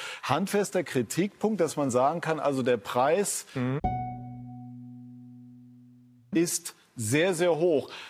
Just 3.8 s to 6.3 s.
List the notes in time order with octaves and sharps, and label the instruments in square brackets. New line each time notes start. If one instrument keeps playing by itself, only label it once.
[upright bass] B2 [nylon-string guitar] F#5